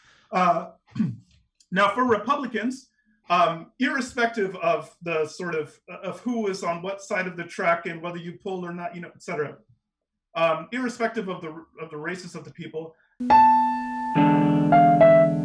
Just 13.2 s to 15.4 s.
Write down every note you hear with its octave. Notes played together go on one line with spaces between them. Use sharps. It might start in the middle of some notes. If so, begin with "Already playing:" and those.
Already playing: B3
A5
E2 D3 G#3 D4
F5
E5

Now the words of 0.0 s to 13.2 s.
Uh, now, for Republicans, um, irrespective of the sort of of who is on what side of the track and whether you pull or not, you know, et cetera, um, irrespective of the of the races of the people